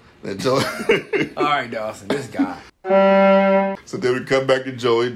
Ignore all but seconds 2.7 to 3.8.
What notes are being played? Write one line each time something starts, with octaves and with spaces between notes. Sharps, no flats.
G3